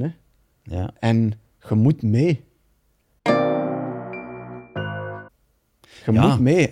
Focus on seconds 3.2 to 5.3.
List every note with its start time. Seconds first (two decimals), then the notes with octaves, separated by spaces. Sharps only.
3.26 B1 D#3 A#3 C4 D5 F5
4.13 D7
4.76 G#1 F#6 F7